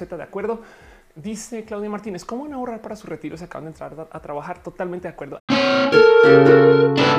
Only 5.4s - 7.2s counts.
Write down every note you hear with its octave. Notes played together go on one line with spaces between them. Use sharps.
C4 C#5
A4 A#4 C#5
C#3 G4 A4
F4 F#4 A4
D4 E4 B4 A5